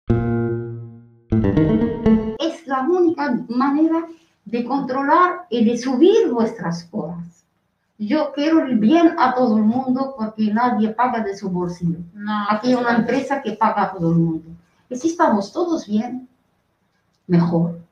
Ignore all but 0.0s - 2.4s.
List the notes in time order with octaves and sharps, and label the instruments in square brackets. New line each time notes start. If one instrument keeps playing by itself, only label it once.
[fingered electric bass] A#2
A2
G2
D#3
A3
A#3
A3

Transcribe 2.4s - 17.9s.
Es la única manera de controlar y de subir vuestras horas. Yo quiero el bien a todo el mundo porque nadie paga de su bolsillo. No, Aquí hay una empresa que paga a todo el mundo. Y si estamos todos bien, mejor.